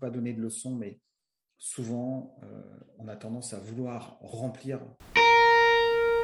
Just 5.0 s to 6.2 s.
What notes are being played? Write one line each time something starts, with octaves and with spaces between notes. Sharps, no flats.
A#4